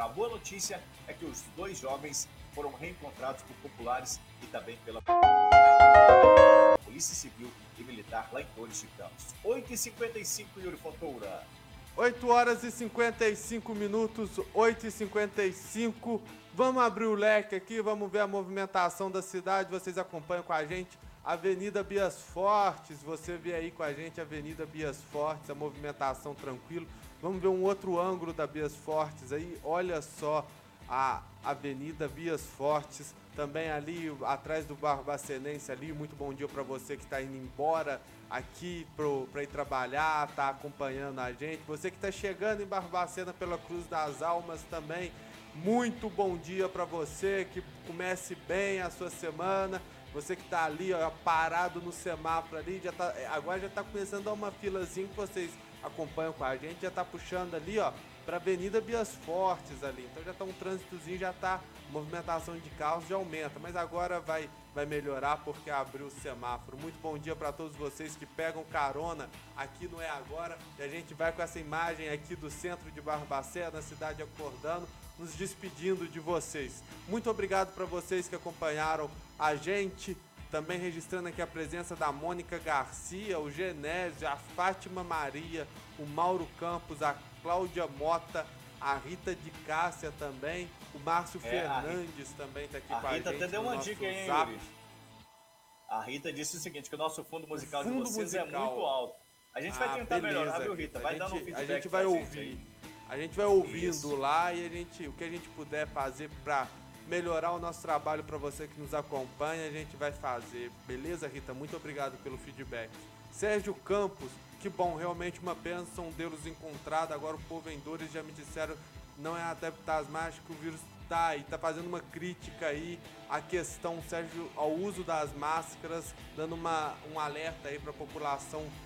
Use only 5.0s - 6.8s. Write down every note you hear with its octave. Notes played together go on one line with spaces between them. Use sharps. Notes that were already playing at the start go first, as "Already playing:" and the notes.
F4
G#4 F#5
F5
G#4 F5
D#5
F#4 C5
D#4 C5
C#5